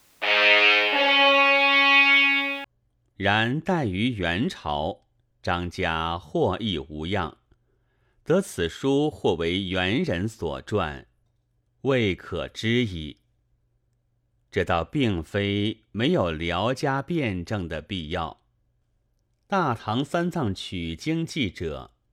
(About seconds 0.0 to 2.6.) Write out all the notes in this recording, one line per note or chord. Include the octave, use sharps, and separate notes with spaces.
G#2
C#4